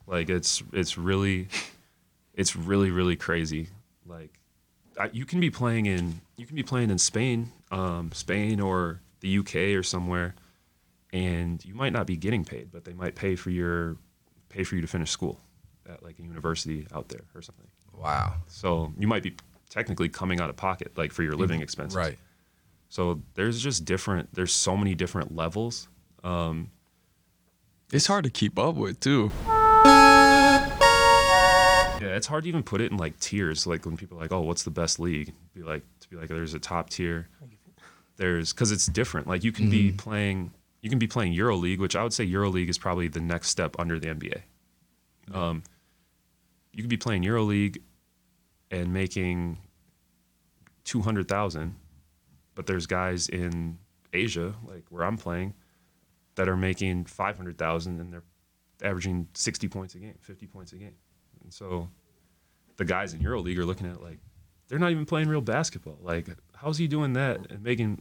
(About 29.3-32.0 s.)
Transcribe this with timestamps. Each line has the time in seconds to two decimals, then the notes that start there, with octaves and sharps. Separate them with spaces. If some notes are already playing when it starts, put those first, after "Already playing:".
29.48 A4
29.85 C#4 G#5
30.81 A#4 C#5 A#5
31.30 F#5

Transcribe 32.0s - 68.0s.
Yeah, it's hard to even put it in like tiers. Like when people are like, "Oh, what's the best league?" Be like to be like, "There's a top tier." There's because it's different. Like you can be mm-hmm. playing, you can be playing Euro League, which I would say Euro League is probably the next step under the NBA. Um, you could be playing Euro League and making two hundred thousand, but there's guys in Asia, like where I'm playing, that are making five hundred thousand and they're averaging sixty points a game, fifty points a game, and so the guys in EuroLeague are looking at it like they're not even playing real basketball. Like, how's he doing that and making?